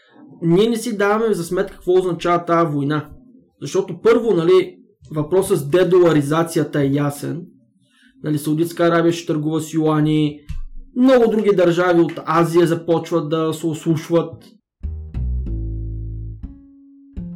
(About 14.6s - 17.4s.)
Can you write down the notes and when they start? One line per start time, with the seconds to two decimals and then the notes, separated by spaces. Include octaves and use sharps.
14.83 D#2
15.14 B1
15.46 A1
16.43 C#4
17.17 F3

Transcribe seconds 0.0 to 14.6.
Ние не си даваме за сметка какво означава тази война. Защото първо, нали, въпросът с дедоларизацията е ясен. Нали, Саудитска Арабия ще търгува с юани, много други държави от Азия започват да се ослушват,